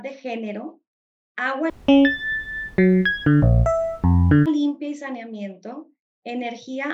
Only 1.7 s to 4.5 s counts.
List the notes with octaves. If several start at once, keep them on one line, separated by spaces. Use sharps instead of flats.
C#4
A6
F#3
G#6
D3
A#1
E5
F2
D3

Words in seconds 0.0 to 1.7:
de género, agua